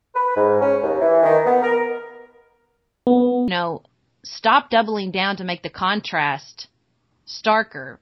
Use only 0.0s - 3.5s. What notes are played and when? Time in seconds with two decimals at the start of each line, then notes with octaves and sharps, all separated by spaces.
0.15 B4
0.36 G#2
0.61 C#4
0.83 D#2
1.01 E3
1.23 D#3
1.46 B3
1.63 A#4
3.07 B3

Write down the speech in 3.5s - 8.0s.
know, stop doubling down to make the contrast starker.